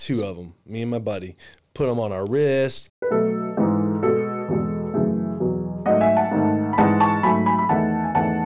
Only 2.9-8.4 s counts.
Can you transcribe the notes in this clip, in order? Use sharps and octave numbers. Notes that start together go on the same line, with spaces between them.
B4
B2 F#3 A3 A4
G#2 E3 G#3
B2 G#3 A4
E2 B2 G#3
F#2 C#3 E3 A3 G#4
E2 B2 F#3
G#2 F#3 A3 D#5 F#5
E5 G#5
F#5 A5
G#2 D#3 A3
B5
G#2 E3 G#3 F#5 A5
A5 C#6
G#2 F#3 A3 G#5 B5
G#5 B5
B5
E2 D#3 A3 F#5 A5
G#5
E2 D#3 A3 F#5 A5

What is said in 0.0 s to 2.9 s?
Two of them. Me and my buddy put them on our wrist.